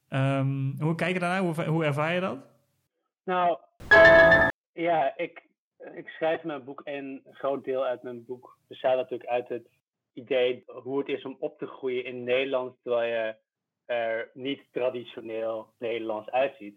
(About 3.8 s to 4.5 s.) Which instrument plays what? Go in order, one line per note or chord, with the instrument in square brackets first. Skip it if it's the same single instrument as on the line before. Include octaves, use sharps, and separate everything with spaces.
[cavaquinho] E4 A4 C5 [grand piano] G#6
[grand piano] A6
G#6
A6